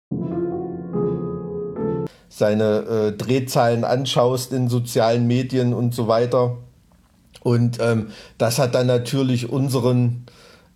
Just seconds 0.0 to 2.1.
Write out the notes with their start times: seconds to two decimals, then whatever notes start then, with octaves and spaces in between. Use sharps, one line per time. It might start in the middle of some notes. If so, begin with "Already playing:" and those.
0.11 F#1 F2 D3 F3
0.21 E4
0.31 F4
0.52 F#4
0.93 F1 E2 C#3 F3 G#4
1.76 D#2 C#3 F3 A4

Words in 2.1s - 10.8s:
seine äh, Drehzahlen anschaust in sozialen Medien und so weiter. Und ähm, das hat dann natürlich unseren,